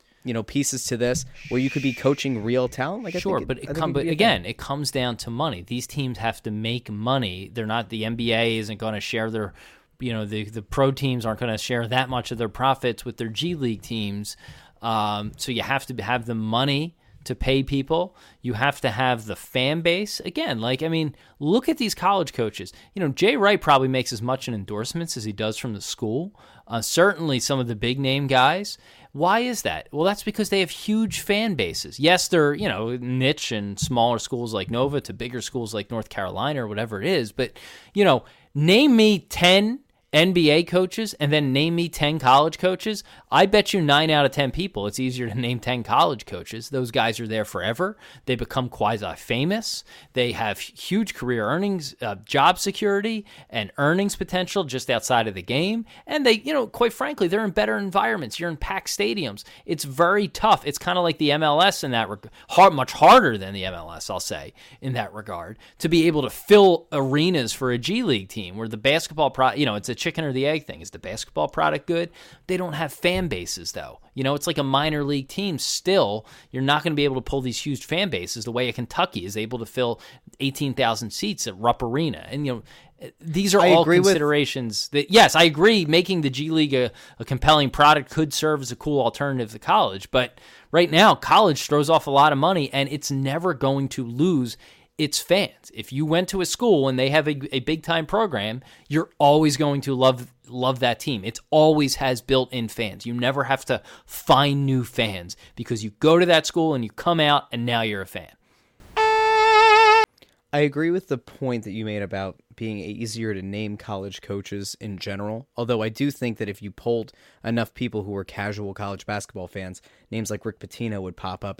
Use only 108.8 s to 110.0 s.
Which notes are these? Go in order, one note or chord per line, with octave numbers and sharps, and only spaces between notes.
A4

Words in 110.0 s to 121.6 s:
I agree with the point that you made about being easier to name college coaches in general. Although I do think that if you polled enough people who were casual college basketball fans, names like Rick Pitino would pop up,